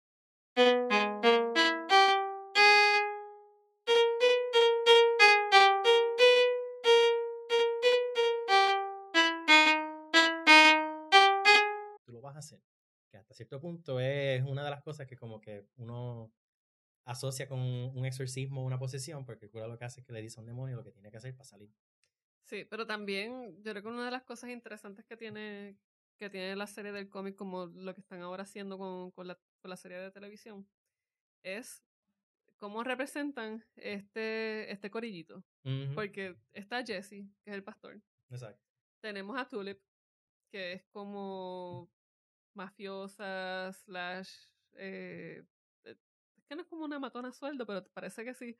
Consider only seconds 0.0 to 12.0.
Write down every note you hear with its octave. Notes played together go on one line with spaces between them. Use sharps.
B3
G#3
A#3
E4
G4
G#4
A#4
B4
A#4
A#4
G#4
G4
A#4
B4
A#4
A#4
B4
A#4
G4
E4
D#4
E4
D#4
G4
G#4